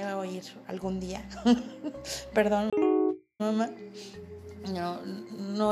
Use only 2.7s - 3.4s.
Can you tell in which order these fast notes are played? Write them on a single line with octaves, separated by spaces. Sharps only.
G#4 D#4 F#4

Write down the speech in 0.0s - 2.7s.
va a oír algún día. perdón,